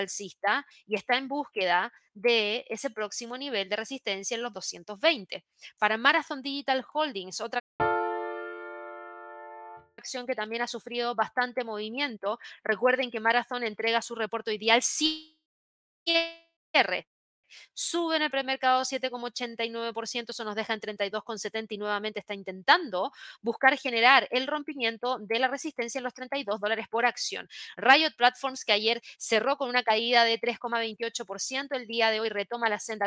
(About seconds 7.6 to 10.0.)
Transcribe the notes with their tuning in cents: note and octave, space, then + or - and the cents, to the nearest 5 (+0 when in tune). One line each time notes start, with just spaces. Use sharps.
F4 +0 A4 +0 D5 +10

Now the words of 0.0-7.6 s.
alcista y está en búsqueda de ese próximo nivel de resistencia en los 220. Para Marathon Digital Holdings, otra